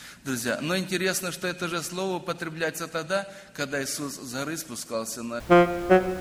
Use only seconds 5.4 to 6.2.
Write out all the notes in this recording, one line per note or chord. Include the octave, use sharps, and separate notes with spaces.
F3
F#3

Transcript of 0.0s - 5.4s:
Друзья, но интересно, что это же слово употребляется тогда, когда Иисус с горы спускался на